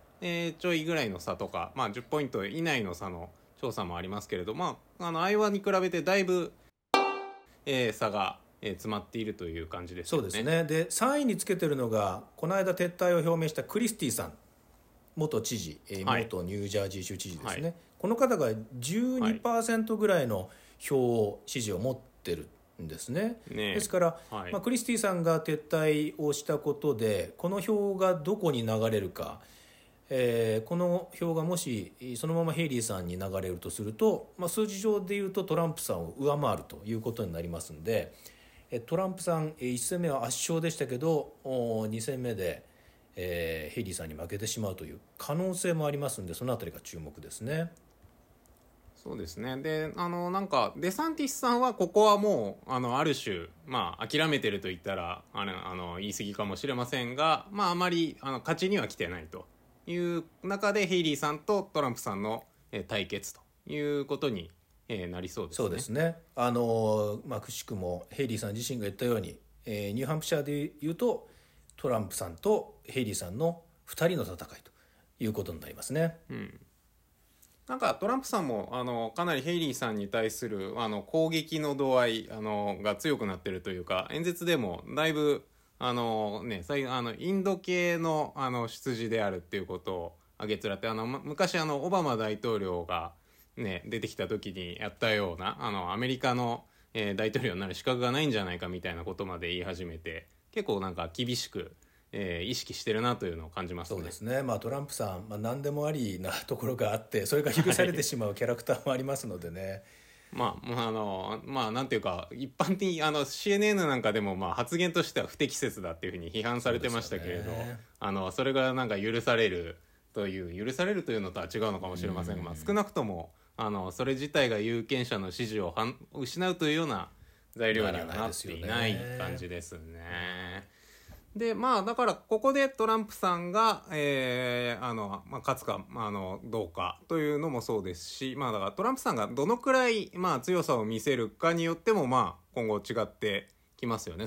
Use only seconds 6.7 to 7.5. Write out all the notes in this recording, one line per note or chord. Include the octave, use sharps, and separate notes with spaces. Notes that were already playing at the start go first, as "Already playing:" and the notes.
G4